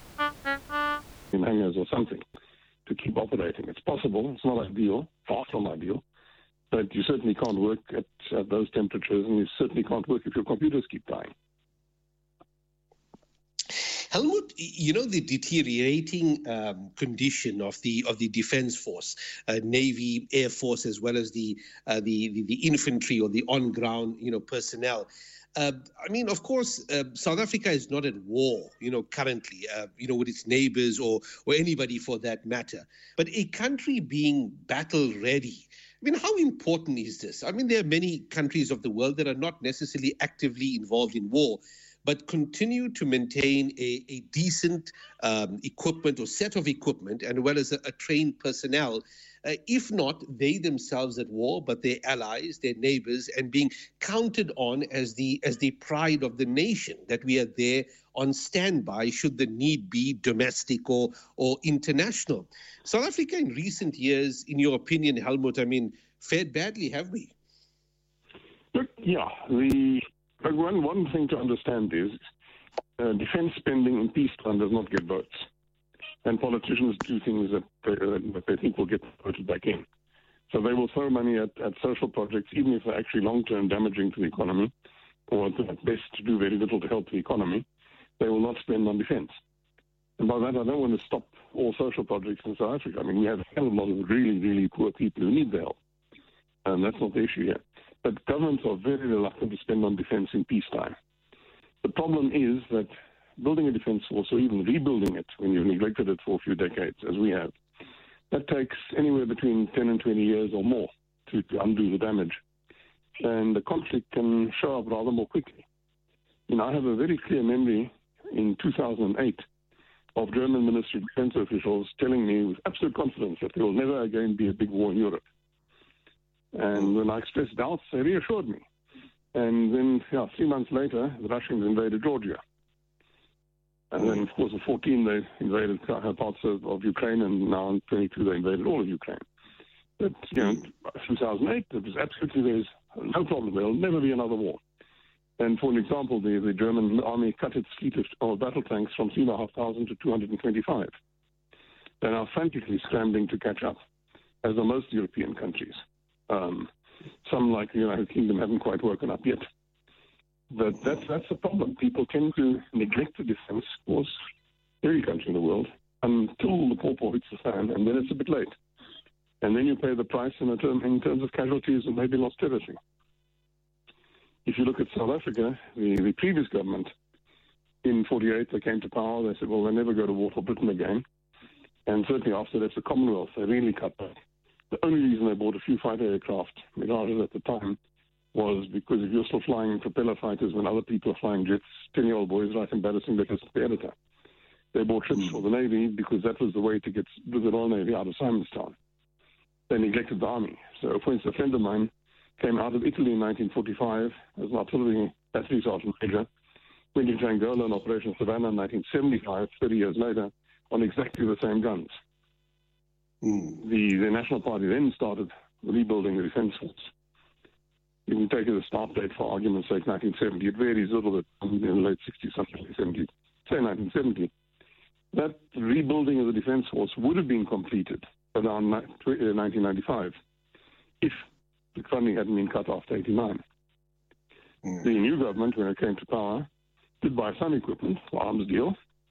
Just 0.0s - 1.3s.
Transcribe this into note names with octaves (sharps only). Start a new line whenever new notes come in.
D4
C#4
D4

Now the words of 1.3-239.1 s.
in hangars or something to keep operating. It's possible. It's not ideal, far from ideal. But you certainly can't work at, at those temperatures, and you certainly can't work if your computers keep dying. Helmoed, you know the deteriorating um, condition of the of the defense force, uh, navy, air force, as well as the, uh, the, the the infantry or the on ground, you know, personnel. Uh, I mean, of course, uh, South Africa is not at war, you know, currently, uh, you know, with its neighbors or or anybody for that matter. But a country being battle ready I mean, how important is this? I mean, there are many countries of the world that are not necessarily actively involved in war, but continue to maintain a, a decent um, equipment or set of equipment, and well as a, a trained personnel. Uh, if not they themselves at war, but their allies, their neighbors, and being counted on as the as the pride of the nation that we are there on standby should the need be domestic or or international. South Africa in recent years, in your opinion, Helmoed, I mean, fared badly, have we? Yeah, the one one thing to understand is uh, defense spending in peacetime does not get votes, and politicians do things that they, uh, that they think will get voted back in. So they will throw money at, at social projects, even if they're actually long-term damaging to the economy, or at best do very little to help the economy they will not spend on defense. And by that, I don't want to stop all social projects in South Africa. I mean, we have a hell of a lot of really, really poor people who need the help. And that's not the issue here. But governments are very reluctant to spend on defense in peacetime. The problem is that building a defense force or even rebuilding it when you've neglected it for a few decades, as we have, that takes anywhere between 10 and 20 years or more to, to undo the damage. And the conflict can show up rather more quickly. You know, I have a very clear memory in 2008 of German Ministry of Defense officials telling me with absolute confidence that there will never again be a big war in Europe. And when I expressed doubts, they reassured me. And then, yeah, three months later, the Russians invaded Georgia. And then, of course, in 14, they invaded parts of, of Ukraine, and now in 22, they invaded all of Ukraine. But, you know, 2008, it was absolutely, there's no problem. There'll never be another war. And for an example, the, the German army cut its fleet of, of battle tanks from 3,500 to 225. They're now frantically scrambling to catch up, as are most European countries. Um, some, like the United Kingdom, haven't quite woken up yet. But that's, that's the problem. People tend to neglect the defense force, every country in the world, until the paw hits the fan, and then it's a bit late. And then you pay the price in, term, in terms of casualties and maybe lost territory. If you look at South Africa, the, the previous government in 48, they came to power. They said, well, they'll never go to war for Britain again. And certainly after that, the Commonwealth, they really cut back. The only reason they bought a few fighter aircraft, Mirages at the time, was because if you're still flying propeller fighters when other people are flying jets, 10 year old boys write embarrassing letters to the editor. They bought ships mm. for the Navy because that was the way to get the Royal Navy out of Simonstown. They neglected the Army. So, for instance, a friend of mine came out of Italy in 1945 as an artillery battery sergeant major, went into Angola in Operation Savannah in 1975, 30 years later, on exactly the same guns. Mm. The, the National Party then started rebuilding the defense force. You can take it as start date for argument's sake, 1970. It varies a little bit in the late 60s, something like 70, say 1970. That rebuilding of the defense force would have been completed around 1995 uh, if the funding hadn't been cut after 89. Mm. The new government, when it came to power, did buy some equipment, arms deal.